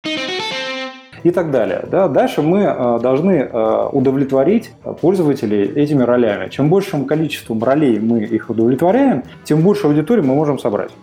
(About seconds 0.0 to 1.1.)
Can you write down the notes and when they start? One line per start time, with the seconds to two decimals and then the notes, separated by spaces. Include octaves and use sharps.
0.06 D#4
0.17 C4
0.28 F#4
0.40 A4
0.51 C4